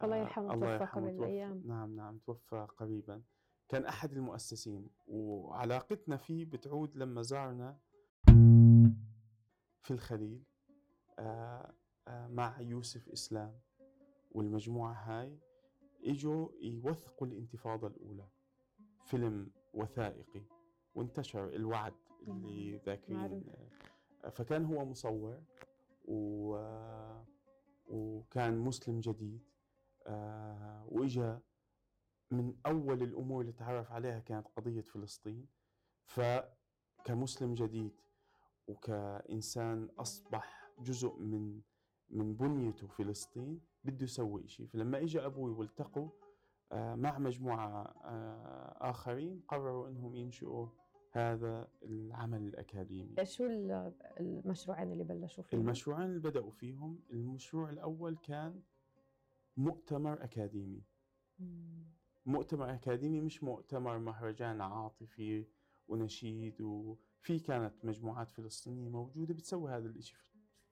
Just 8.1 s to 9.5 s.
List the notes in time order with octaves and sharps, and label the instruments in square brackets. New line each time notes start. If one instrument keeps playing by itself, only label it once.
[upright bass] A#2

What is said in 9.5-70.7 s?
في الخليل آه، آه، مع يوسف إسلام. والمجموعة هاي إجوا يوثقوا الانتفاضة الأولى. فيلم وثائقي. وانتشر الوعد اللي ذاكرين. معروف. آه، فكان هو مصور و... وكان مسلم جديد آه، وإجا من أول الأمور اللي تعرف عليها كانت قضية فلسطين. فكمسلم جديد وكإنسان أصبح جزء من من بنيته فلسطين بده يسوي شيء فلما إجا أبوي والتقوا آه، مع مجموعة آه، آخرين قرروا أنهم ينشئوا هذا العمل الأكاديمي شو ال- المشروعين اللي بلشوا فيهم؟ المشروعين اللي بدأوا فيهم المشروع الأول كان مؤتمر أكاديمي مم. مؤتمر أكاديمي مش مؤتمر مهرجان عاطفي ونشيد وفي كانت مجموعات فلسطينية موجودة بتسوي هذا الإشي في